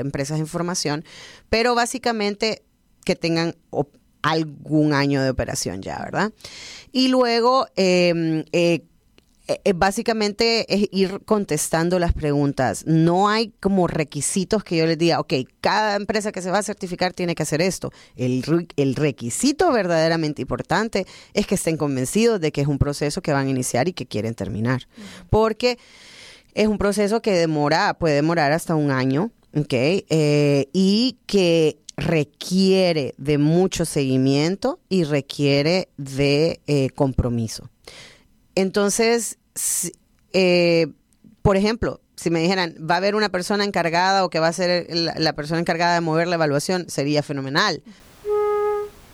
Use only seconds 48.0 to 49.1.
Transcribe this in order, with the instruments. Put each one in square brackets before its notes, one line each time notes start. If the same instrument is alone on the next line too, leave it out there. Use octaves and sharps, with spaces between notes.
[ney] G#4